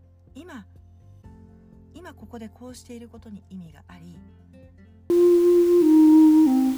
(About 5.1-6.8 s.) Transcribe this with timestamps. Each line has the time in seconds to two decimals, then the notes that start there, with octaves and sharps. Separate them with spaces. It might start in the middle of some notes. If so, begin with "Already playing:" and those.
Already playing: F4
5.82 D#4
6.47 C4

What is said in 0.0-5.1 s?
今今ここでこうしていることに意味があり